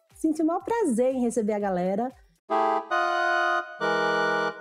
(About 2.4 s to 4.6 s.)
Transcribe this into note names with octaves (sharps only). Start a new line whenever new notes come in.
A3 E4 G4 G#4
F4 D#5 F#5 D#6 F#6
E3 G#3 A#4 D6 F#6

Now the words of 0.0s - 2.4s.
sentir o maior prazer em receber a galera